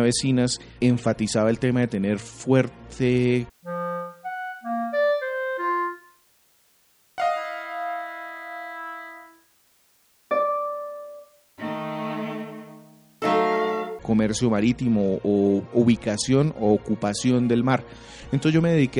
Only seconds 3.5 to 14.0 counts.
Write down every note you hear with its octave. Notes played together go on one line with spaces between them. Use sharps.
F3
F#5
A#3
D5
C5
F4
D#5 F5 F#5
E4
D5
D#3 A3
F#3 A3 D#4 A4 F5